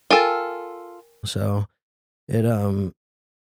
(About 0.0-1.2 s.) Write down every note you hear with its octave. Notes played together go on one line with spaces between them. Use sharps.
F4 A4 A#4 G5 G#5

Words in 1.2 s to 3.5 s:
So it um